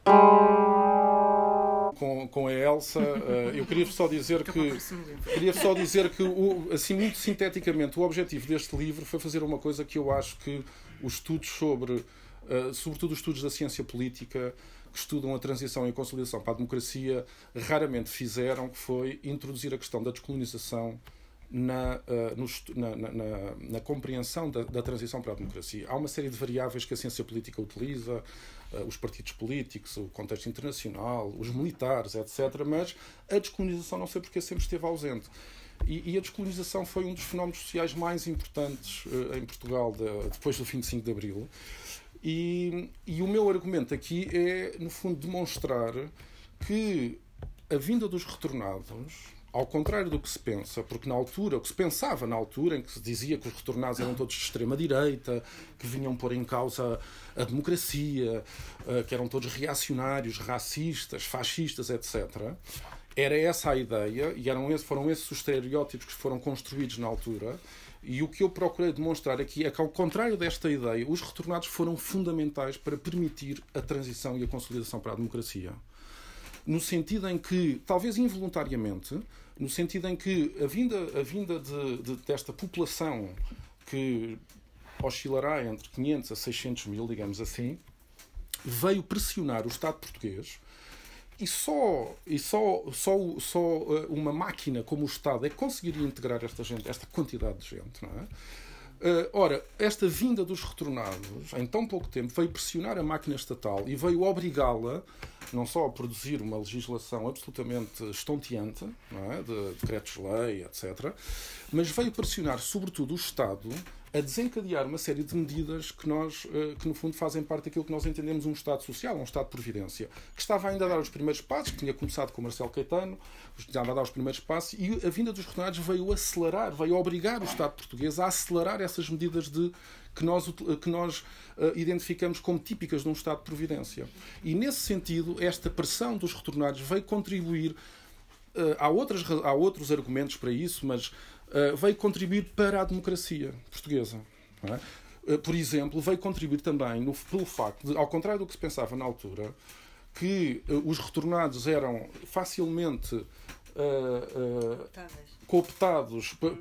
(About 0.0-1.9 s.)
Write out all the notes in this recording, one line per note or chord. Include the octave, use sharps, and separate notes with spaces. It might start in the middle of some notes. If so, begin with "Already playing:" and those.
G3 G#3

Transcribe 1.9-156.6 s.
com, com a Elsa. Uh, eu queria só dizer que queria só dizer que o, assim muito sinteticamente o objetivo deste livro foi fazer uma coisa que eu acho que os estudos sobre, uh, sobretudo os estudos da ciência política que estudam a transição e a consolidação para a democracia raramente fizeram, que foi introduzir a questão da descolonização na, uh, no, na, na, na, compreensão da, da, transição para a democracia. Há uma série de variáveis que a ciência política utiliza, uh, os partidos políticos, o contexto internacional, os militares, etc. Mas a descolonização não sei porque sempre esteve ausente. E, e a descolonização foi um dos fenómenos sociais mais importantes uh, em Portugal de, depois do 25 de Abril. E, e o meu argumento aqui é, no fundo, demonstrar que a vinda dos retornados ao contrário do que se pensa, porque na altura, o que se pensava na altura em que se dizia que os retornados eram todos de extrema-direita, que vinham pôr em causa a democracia, eh, que eram todos reacionários, racistas, fascistas, etc., era essa a ideia e eram esse, foram esses os estereótipos que foram construídos na altura. E o que eu procurei demonstrar aqui é que, ao contrário desta ideia, os retornados foram fundamentais para permitir a transição e a consolidação para a democracia no sentido em que, talvez involuntariamente, no sentido em que a vinda, a vinda de, de, desta população que oscilará entre 500 a 600 mil, digamos assim, veio pressionar o Estado português e só, e só, só, só uh, uma máquina como o Estado é que conseguiria integrar esta gente, esta quantidade de gente, não é? Uh, ora, esta vinda dos retornados, em tão pouco tempo, veio pressionar a máquina estatal e veio obrigá-la não só a produzir uma legislação absolutamente estonteante, é? de decretos-lei, etc., mas veio pressionar, sobretudo, o Estado a desencadear uma série de medidas que nós, eh, que no fundo fazem parte daquilo que nós entendemos um Estado social, um Estado de providência, que estava ainda a dar os primeiros passos, que tinha começado com Marcelo Caetano, estava a dar os primeiros passos, e a vinda dos retornados veio acelerar, veio obrigar o Estado português a acelerar essas medidas de que nós, que nós uh, identificamos como típicas de um Estado de providência. E nesse sentido, esta pressão dos retornados veio contribuir. Uh, há, outras, há outros argumentos para isso, mas uh, veio contribuir para a democracia portuguesa. É? por exemplo, veio contribuir também no, pelo facto de, ao contrário do que se pensava na altura, que os retornados eram facilmente uh, uh, cooptados